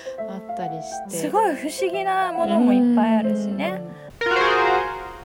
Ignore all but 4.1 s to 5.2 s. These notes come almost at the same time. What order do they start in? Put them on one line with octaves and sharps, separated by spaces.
A#4 F4 F#4 C5 G#4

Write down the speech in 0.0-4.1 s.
あったりして。すごい不思議なものもいっぱいあるしね。